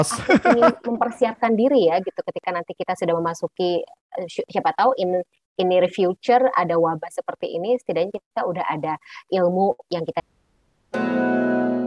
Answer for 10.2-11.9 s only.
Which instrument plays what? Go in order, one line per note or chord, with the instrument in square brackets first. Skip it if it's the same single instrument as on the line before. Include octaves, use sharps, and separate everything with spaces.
[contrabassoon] B2 [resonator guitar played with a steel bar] F#3 [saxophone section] G#3 E4 D#5 [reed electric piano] A3 C5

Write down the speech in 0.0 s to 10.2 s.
aku ingin mempersiapkan diri ya gitu ketika nanti kita sudah memasuki eh, si- siapa tahu in in near future ada wabah seperti ini setidaknya kita udah ada ilmu yang kita